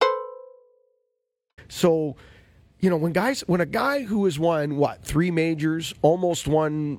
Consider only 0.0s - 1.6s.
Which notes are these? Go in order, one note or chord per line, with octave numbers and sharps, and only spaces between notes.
A4 B4 C5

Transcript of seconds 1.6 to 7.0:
So, you know, when guys, when a guy who has won what three majors, almost won